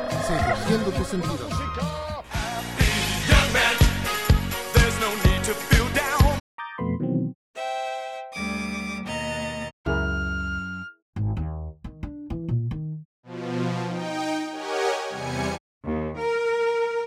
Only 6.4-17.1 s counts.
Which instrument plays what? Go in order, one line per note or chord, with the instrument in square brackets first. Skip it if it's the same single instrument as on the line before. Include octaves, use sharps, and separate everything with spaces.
[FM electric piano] A#5 D6 D#6 G6 A6
F2 B2 A3 B3 B5 C6
B2 D#3 E3 F#3 B3 C4
[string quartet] C5 E5 G5
D2 G3 D6 D#6
D#2 B2 D#5 A#5 A6
[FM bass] C#2 [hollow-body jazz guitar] F#2 [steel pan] E4 G#4 A#4 [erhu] F6
[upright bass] G#1
D#2
D#3
D4
E3
A#2
D#3
[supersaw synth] B2 F3
D#4 G5
G4 A#4 C#5 D#5 F#5 G#5
E2 C3 G3 G#5 C#7
[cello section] D#2
A#4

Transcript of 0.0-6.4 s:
seduciendo tus sentidos. There's no need to feel down.